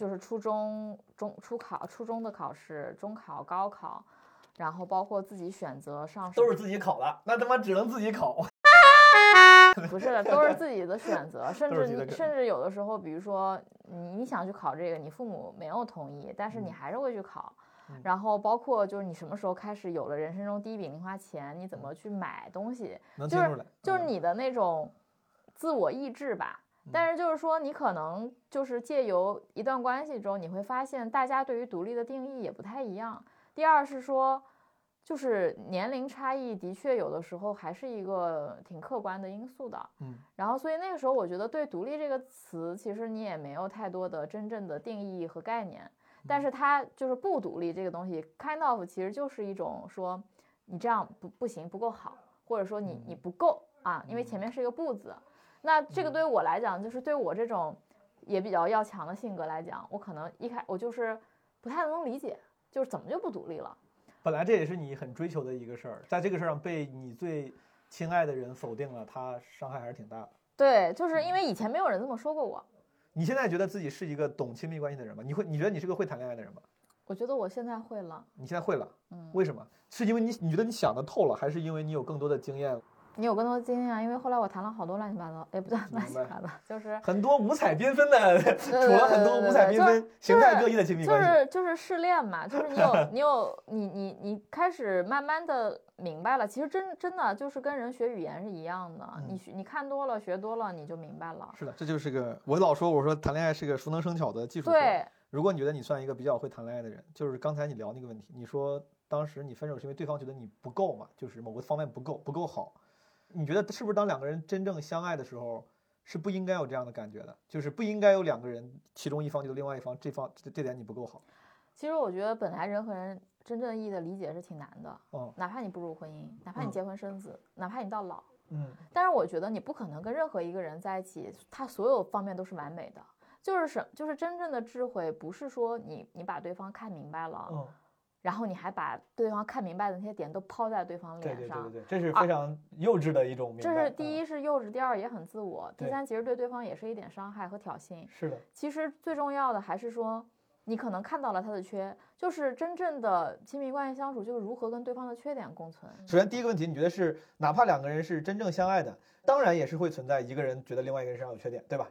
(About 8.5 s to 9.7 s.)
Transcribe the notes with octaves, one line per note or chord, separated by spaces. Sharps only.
D5
F5
C#5
D5
G#4
F#4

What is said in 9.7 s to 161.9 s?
不是的，都是自己的选择， 甚至你甚至有的时候，比如说你你想去考这个，你父母没有同意，但是你嗯还是会去考。嗯然后包括就是你什么时候开始有了人生中第一笔零花钱，你怎么去买东西，就是就是你的那种自我意志吧。但是就是说，你可能就是借由一段关系中，你会发现大家对于独立的定义也不太一样。第二是说，就是年龄差异的确有的时候还是一个挺客观的因素的。嗯，然后所以那个时候我觉得对“独立”这个词，其实你也没有太多的真正的定义和概念。但是它就是不独立这个东西，kind of 其实就是一种说 你这样不不行，不够好，或者说你你不够啊，因为前面是一个不字。那这个对于我来讲，就是对我这种也比较要强的性格来讲，我可能一开我就是不太能理解，就是怎么就不独立了。本来这也是你很追求的一个事儿，在这个事儿上被你最亲爱的人否定了，他伤害还是挺大的。对，就是因为以前没有人这么说过我，你现在觉得自己是一个懂亲密关系的人吗？你会，你觉得你是个会谈恋爱的人吗？我觉得我现在会了。你现在会了，嗯，为什么？是因为你你觉得你想的透了，还是因为你有更多的经验？你有更多经验啊，因为后来我谈了好多乱七八糟，也不叫乱七八糟，就是很多五彩缤纷的，处 了很多五彩缤纷、形态各异的亲密就关系。是就是试炼嘛，就是你有你有你你你开始慢慢的明白了，其实真真的就是跟人学语言是一样的，嗯你学你看多了学多了你就明白了。是的，这就是个我老说，我说谈恋爱是个熟能生巧的技术活。对，如果你觉得你算一个比较会谈恋爱的人，就是刚才你聊那个问题，你说当时你分手是因为对方觉得你不够嘛，就是某个方面不够不够好。你觉得是不是当两个人真正相爱的时候，是不应该有这样的感觉的？就是不应该有两个人其中一方觉得另外一方这方这这点你不够好。其实我觉得本来人和人真正意义的理解是挺难的，嗯哪怕你步入婚姻，哪怕你嗯结婚生子，哪怕你到老，嗯但是我觉得你不可能跟任何一个人在一起，他所有方面都是完美的。就是什，就是真正的智慧，不是说你你把对方看明白了，嗯，然后你还把对方看明白的那些点都抛在对方脸上。对对对对，这是非常幼稚的一种。这是第嗯一是幼稚，第二也很自我，第三其实对对方也是一点伤害和挑衅。是的，其实最重要的还是说，你可能看到了他的缺，就是真正的亲密关系相处，就是如何跟对方的缺点共存。首先第一个问题，你觉得是哪怕两个人是真正相爱的，当然也是会存在一个人觉得另外一个人身上有缺点，对吧？